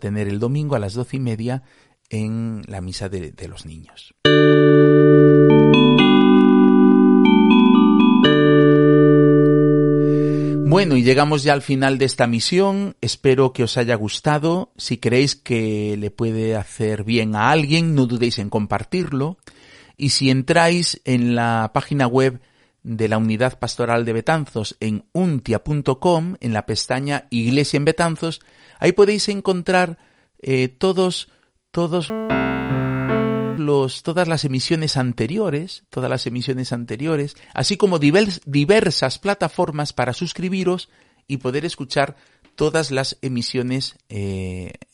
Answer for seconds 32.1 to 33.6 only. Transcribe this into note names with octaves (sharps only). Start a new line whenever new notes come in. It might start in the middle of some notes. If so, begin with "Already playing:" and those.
Already playing: A3
C2
C3
A3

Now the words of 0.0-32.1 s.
tener el domingo a las doce y media en la misa de los niños. Bueno, y llegamos ya al final de esta misión. Espero que os haya gustado. Si creéis que le puede hacer bien a alguien, no dudéis en compartirlo. Y si entráis en la página web de la Unidad Pastoral de Betanzos en untia.com, en la pestaña Iglesia en Betanzos, ahí podéis encontrar eh, todos todos